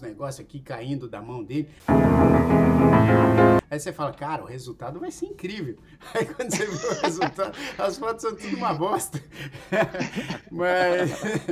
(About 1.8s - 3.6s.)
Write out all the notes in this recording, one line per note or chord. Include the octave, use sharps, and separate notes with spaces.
D2 C3 E3 G#3
E1
D2 C3 E3 G#3
E2
C3 E3 G#3
E2
C3 E3 G#3
A2
G#3 C4 F4
A2
G#3 C4 F4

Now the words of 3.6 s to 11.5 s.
Aí você fala, cara, o resultado vai ser incrível. Aí quando você vê o resultado, as fotos são tudo uma bosta. mas,